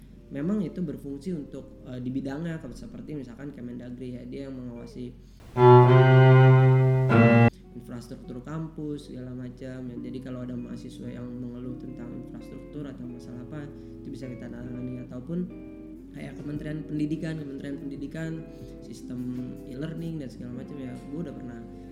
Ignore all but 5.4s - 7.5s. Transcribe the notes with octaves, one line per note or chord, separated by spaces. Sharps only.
B2
C3
A#2